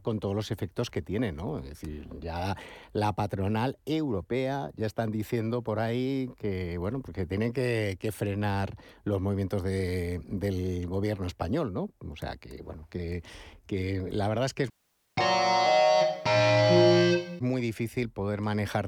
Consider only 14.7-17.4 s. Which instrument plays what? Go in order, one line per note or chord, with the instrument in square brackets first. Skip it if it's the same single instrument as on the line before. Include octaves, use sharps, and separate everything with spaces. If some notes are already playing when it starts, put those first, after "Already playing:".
[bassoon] A#2 [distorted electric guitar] C#5 F#5
[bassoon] D#3
[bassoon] G#3 [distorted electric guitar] C5 A#5
[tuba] F3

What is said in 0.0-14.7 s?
con todos los efectos que tiene, ¿no? Es decir, ya la patronal europea ya están diciendo por ahí que, bueno, porque tienen que, frenar los movimientos del gobierno español, ¿no? O sea, que, bueno, que, que la verdad es que es